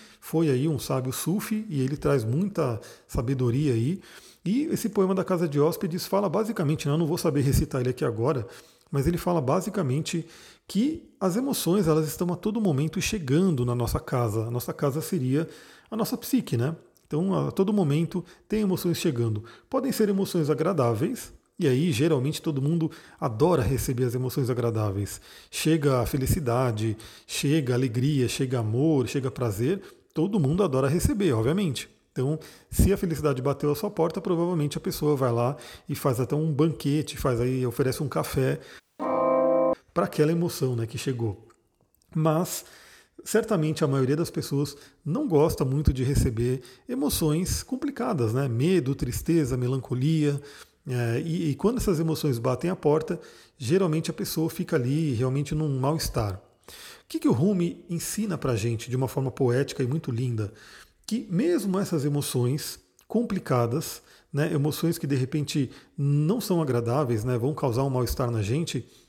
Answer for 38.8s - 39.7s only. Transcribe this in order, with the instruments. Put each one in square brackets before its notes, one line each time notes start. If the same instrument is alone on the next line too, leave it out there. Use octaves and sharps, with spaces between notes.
[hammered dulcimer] E3 C4 D#4